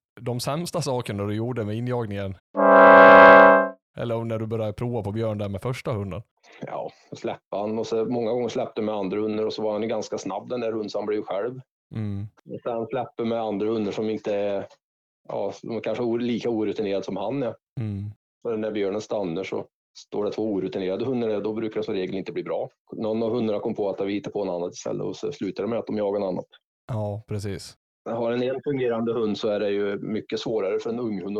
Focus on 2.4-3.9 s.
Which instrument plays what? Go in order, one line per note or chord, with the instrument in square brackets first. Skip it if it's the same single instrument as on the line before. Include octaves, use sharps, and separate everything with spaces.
[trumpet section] G3 C#4 B4 C5 E5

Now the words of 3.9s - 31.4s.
Eller när du började prova på björn där med första hunden? Ja, släppa han och så många gånger släppte med andra hundar och så var han ganska snabb den där hunden så han blev själv. Mm. Sen släpper med andra hundar som inte är, ja, kanske lika orutinerade som han är. Mm. Så när björnen stannar så Står det två orutinerade hundar där, då brukar det som regel inte bli bra. Någon av hundarna kom på att vi hittar på något annat istället och så slutar det med att de jagar något annat. Ja, precis. Har en en fungerande hund så är det ju mycket svårare för en ung hund